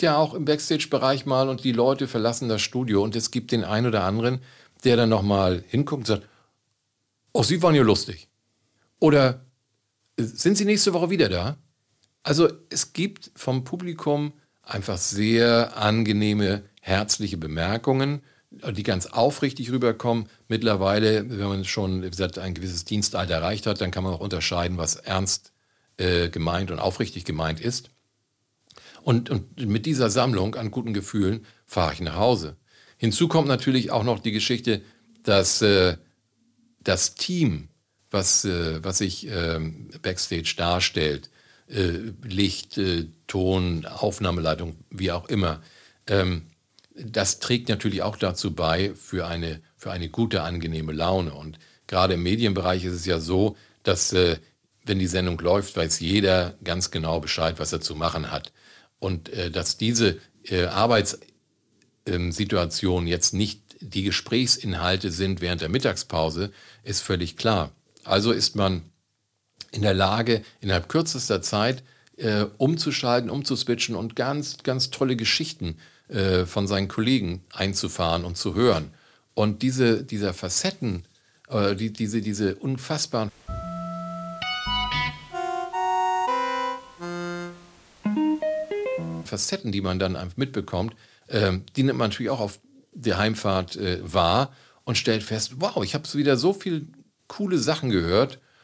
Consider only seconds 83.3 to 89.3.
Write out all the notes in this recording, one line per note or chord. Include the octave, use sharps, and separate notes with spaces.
B1 F#2 A#2 E5
F3
F#5 D#6
G#1 G#3 B5
E1 D3 D#3 B3
F4 F#4
F#4 A#5
C4 B4
F3
G#3
D#4
D#5
G#4
C5
E2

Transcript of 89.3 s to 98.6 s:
Facetten, die man dann mitbekommt, äh, die nimmt man natürlich auch auf der Heimfahrt äh, wahr und stellt fest, wow, ich habe wieder so viele coole Sachen gehört.